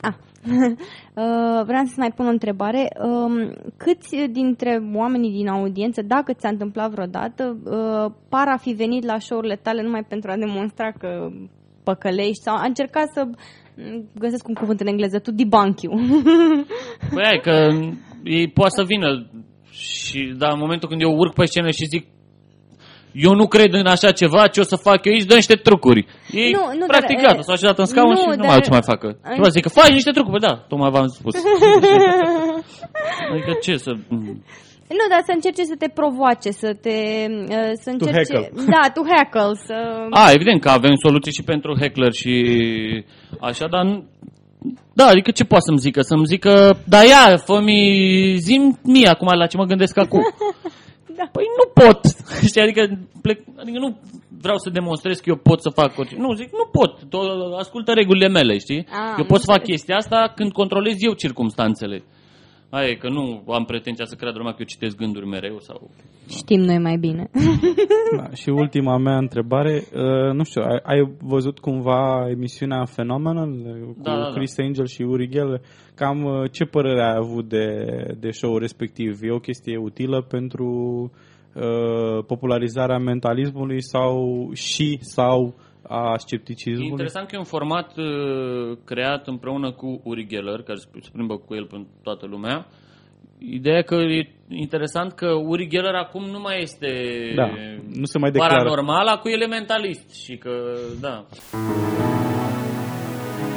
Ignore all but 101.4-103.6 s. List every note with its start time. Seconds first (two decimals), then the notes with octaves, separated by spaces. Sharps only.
101.53 A2 E3 B3 E4 A4
101.69 G#2
101.83 A2
101.99 B2 A3 C#4 F#4 A4
102.46 A2 E3 B3
102.92 G#3 B3 D#4
103.39 C#3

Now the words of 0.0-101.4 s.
Ah. Uh, vreau să mai pun o întrebare. Um, câți dintre oamenii din audiență, dacă ți-a întâmplat vreodată, uh, par a fi venit la show-urile tale numai pentru a demonstra că păcălești sau a încercat să m, găsesc un cuvânt în engleză, to debunk you. Păi ai, că ei poate să vină și da, în momentul când eu urc pe scenă și zic eu nu cred în așa ceva, ce o să fac eu aici, dă niște trucuri. Ei, Nu, nu, practic, dar, gata, s-au așezat în scaun nu, și nu dar- mai au ce mai facă. Ai- Tu zic că faci niște trucuri, Păi da, tocmai v-am spus. adică ce să... nu, dar să încerce să te provoace, să te... uh, Să încerce, heckle. Da, to heckle, să... A, evident că avem soluții și pentru heckler și așa, dar nu- da, adică ce poate să-mi zică? Să-mi zică, da ia, fă-mi, zim mie acum la ce mă gândesc acum. Da. Păi nu pot. Știi, adică, plec, adică nu vreau să demonstrez că eu pot să fac orice. Nu, zic, nu pot. To- ascultă regulile mele, știi? Ah, eu pot să fac înțeles. chestia asta când controlez eu circumstanțele. Aia e că nu am pretenția să creadă lumea că eu citesc gânduri mereu sau... Știm noi mai bine. Da, și ultima mea întrebare, uh, nu știu, ai, ai văzut cumva emisiunea Phenomenon uh, cu Da, da, da. Chris Angel și Uri Geller? Cam uh, ce părere ai avut de, de show respectiv? E o chestie utilă pentru uh, popularizarea mentalismului sau și sau a E scepticismului? interesant că e un format uh, creat împreună cu Uri Geller, care se se plimbă cu el pentru toată lumea. Ideea că e interesant că Uri Geller acum nu mai este Da, nu se mai declară. paranormal, acum e elementalist și că, da,